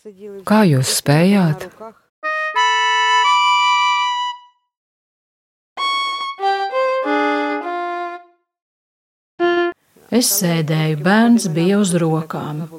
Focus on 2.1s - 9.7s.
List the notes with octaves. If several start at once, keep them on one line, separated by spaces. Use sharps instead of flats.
D#5
A4 B5
D6
C#6
G4 G5
C5
D4 G#4
F4
F4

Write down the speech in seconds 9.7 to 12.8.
Es sēdēju, bērns bija uz rokām.